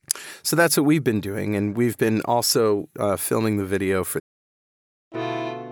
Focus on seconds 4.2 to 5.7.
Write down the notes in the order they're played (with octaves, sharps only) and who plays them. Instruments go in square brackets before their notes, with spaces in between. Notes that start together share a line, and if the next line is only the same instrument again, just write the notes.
[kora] B2 D3 [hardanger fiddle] A3 F4 [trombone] E4